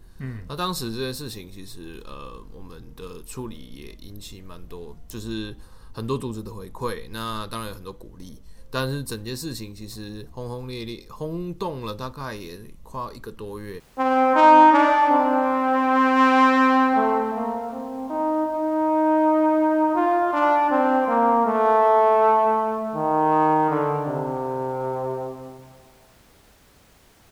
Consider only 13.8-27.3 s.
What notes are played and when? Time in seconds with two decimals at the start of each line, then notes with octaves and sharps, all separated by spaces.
13.98 C4
14.35 D#4
14.73 D4
15.10 C4
16.96 A3
17.34 A#3
17.71 C4
18.10 D#4
18.47 D#4
19.96 F4
20.33 D4
20.71 C4
21.08 A#3
21.45 A3
22.95 D#3
23.70 D3
24.06 C3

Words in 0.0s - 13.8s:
嗯，那当时这件事情其实呃，我们的处理也引起蛮多，就是很多读者的回馈。那当然有很多鼓励，但是整件事情其实轰轰烈烈，轰动了大概也快一个多月。